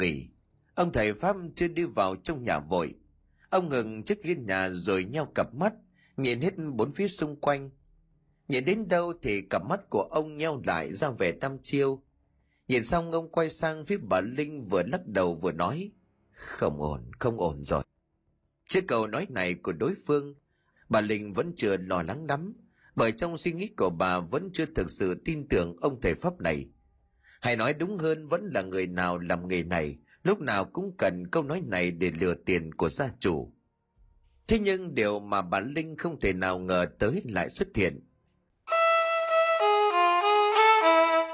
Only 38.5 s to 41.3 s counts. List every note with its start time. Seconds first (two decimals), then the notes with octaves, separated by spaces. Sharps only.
38.70 E5
39.30 E5
39.62 G#4
39.92 F4
40.23 G#4
40.54 A4
40.83 E4